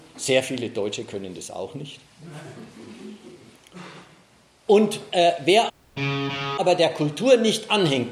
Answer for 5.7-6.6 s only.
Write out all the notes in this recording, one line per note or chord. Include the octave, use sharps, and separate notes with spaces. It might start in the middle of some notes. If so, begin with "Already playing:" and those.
C#3
C#3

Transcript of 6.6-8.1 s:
aber der Kultur nicht anhängt,